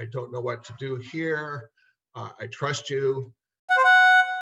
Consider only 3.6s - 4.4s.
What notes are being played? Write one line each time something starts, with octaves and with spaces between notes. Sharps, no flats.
F#5
C5
F#5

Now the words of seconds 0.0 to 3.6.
I don't know what to do here. Uh, I trust you."